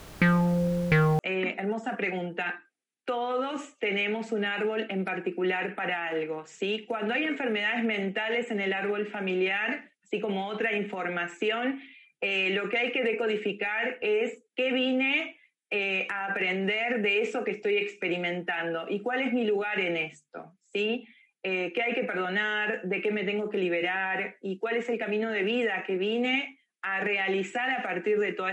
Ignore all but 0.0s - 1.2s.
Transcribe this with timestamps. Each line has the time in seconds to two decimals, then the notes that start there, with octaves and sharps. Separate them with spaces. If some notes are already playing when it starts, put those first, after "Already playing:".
0.22 F3
0.92 D#3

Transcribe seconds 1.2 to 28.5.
Eh, hermosa pregunta. Todos tenemos un árbol en particular para algo, ¿sí? Cuando hay enfermedades mentales en el árbol familiar, así como otra información, eh, lo que hay que decodificar es qué vine eh, a aprender de eso que estoy experimentando y cuál es mi lugar en esto, ¿sí? Eh, qué hay que perdonar, de qué me tengo que liberar y cuál es el camino de vida que vine a realizar a partir de toda